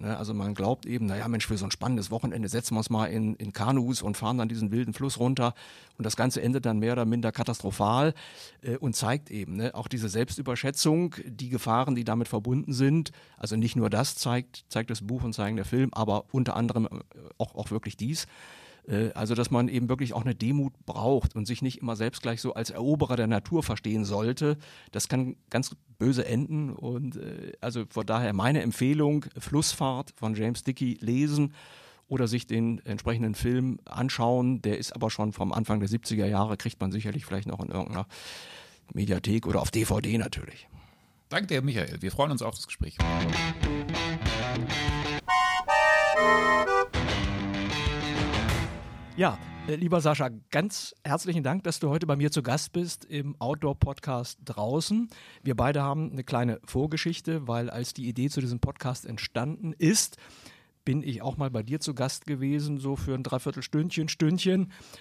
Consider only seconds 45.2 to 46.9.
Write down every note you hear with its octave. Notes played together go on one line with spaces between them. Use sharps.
F#5 A#5 C6 C#6 F#6
D5 D#5 G5 A5 A#5
E2 A4 D#5 C6
G4 B4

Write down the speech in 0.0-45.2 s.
Ne? Also man glaubt eben, naja Mensch, für so ein spannendes Wochenende setzen wir uns mal in, in Kanus und fahren dann diesen wilden Fluss runter und das Ganze endet dann mehr oder minder katastrophal äh, und zeigt eben ne, auch diese Selbstüberschätzung, die Gefahren, die damit verbunden sind. Also nicht nur das zeigt, zeigt das Buch und zeigen der Film, aber unter anderem äh, auch, auch wirklich dies. Äh, also, dass man eben wirklich auch eine Demut braucht und sich nicht immer selbst gleich so als Eroberer der Natur verstehen sollte. Das kann ganz böse enden und äh, also von daher meine Empfehlung, Flussfahrt von James Dickey lesen oder sich den entsprechenden Film anschauen. Der ist aber schon vom Anfang der 70er Jahre, kriegt man sicherlich vielleicht noch in irgendeiner Mediathek oder auf DVD natürlich. Danke dir, Michael. Wir freuen uns auf das Gespräch.